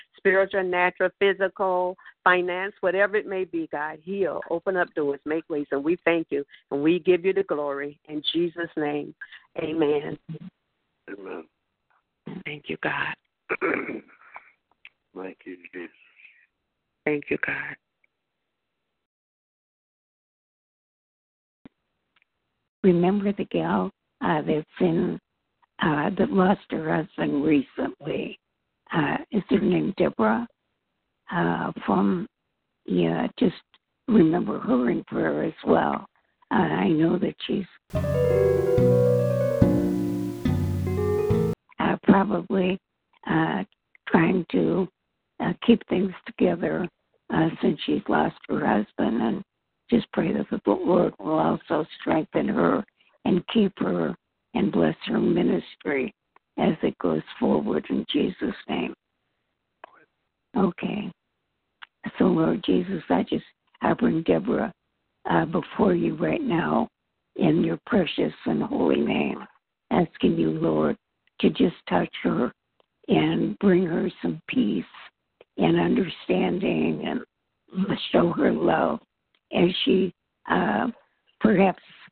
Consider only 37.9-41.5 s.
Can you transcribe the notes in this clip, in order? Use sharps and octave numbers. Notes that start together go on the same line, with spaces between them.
F2 C#3 F#3 D#5
D5
B4
A#4
F#4
G4
F#4
F4
B4
B2 F#3 B3 B4
C#5
D5
D5
C#5
C5
A#4
A#2 F#3 B3 D4 F4
F#2 D3 F#3 B3
F#4
G#4
G#4
A4
A2 E3 A3 A#4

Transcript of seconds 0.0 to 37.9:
spiritual, natural, physical, finance, whatever it may be, God. Heal, open up doors, make ways. And we thank you and we give you the glory. In Jesus' name, amen. Amen. Thank you, God. thank you, Jesus. Thank you, God. Remember the gal uh, that's in uh, that lost her husband recently. Uh, is her name Deborah? Uh, from yeah, just remember her in prayer as well. Uh, I know that she's